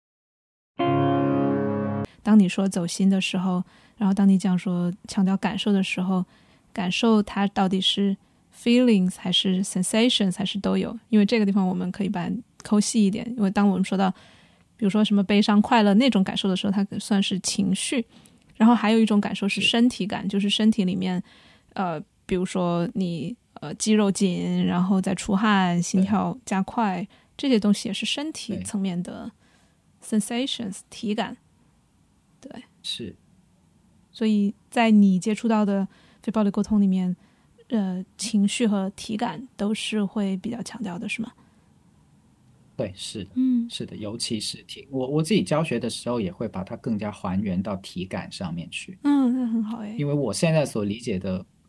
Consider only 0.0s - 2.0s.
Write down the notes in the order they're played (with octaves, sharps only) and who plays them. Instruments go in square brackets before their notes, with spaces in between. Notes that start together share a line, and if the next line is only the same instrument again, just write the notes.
[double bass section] G#2 C#3 [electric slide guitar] C#4 F4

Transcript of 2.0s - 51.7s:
当你说走心的时候，然后当你讲说强调感受的时候，感受它到底是。Feelings 还是 sensations 还是都有，因为这个地方我们可以把 抠细一点。因为当我们说到，比如说什么悲伤、快乐那种感受的时候，它算是情绪。然后还有一种感受是身体感，就是身体里面，呃，比如说你呃肌肉紧，然后再出汗、心跳加快，这些东西也是身体层面的 sensations 体感。对，是。所以在你接触到的非暴力沟通里面。呃情绪和体感都是会比较强调的，是吗？对，是的，嗯是的，尤其是体，我我自己教学的时候也会把它更加还原到体感上面去，嗯，那很好哎。因为我现在所理解的